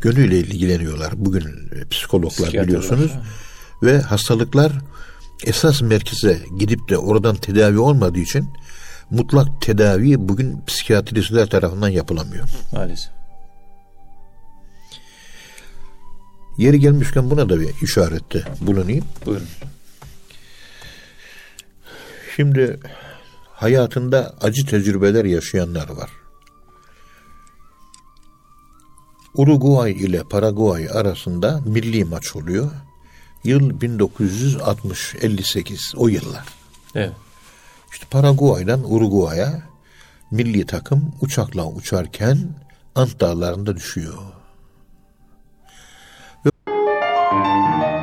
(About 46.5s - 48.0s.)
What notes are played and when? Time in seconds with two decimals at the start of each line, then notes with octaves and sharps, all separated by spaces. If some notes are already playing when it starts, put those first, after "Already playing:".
46.67 G#4
46.86 D5
47.02 F5
47.16 C6
47.31 G2
47.44 A5
47.65 D#2
47.81 D#5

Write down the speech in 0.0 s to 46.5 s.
yönüyle ilgileniyorlar. Bugün psikologlar biliyorsunuz. Ve hastalıklar esas merkeze gidip de oradan tedavi olmadığı için mutlak tedavi bugün psikiyatristler tarafından yapılamıyor. Maalesef. Yeri gelmişken buna da bir işarette bulunayım. Buyurun. Şimdi hayatında acı tecrübeler yaşayanlar var. Uruguay ile Paraguay arasında milli maç oluyor. Yıl 1960-58 o yıllar. Evet. İşte Paraguay'dan Uruguay'a milli takım uçakla uçarken Ant Dağları'nda düşüyor ve